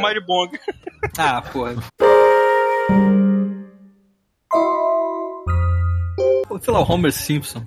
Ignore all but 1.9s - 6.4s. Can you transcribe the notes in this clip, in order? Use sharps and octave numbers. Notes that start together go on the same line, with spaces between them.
G#4 A#4 C5 D5
G3
E4 F#4 D#5 E5 B5 C6
F2 D#6 F6 B6
G4 C5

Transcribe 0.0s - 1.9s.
Fumar de bong. Ah, porra.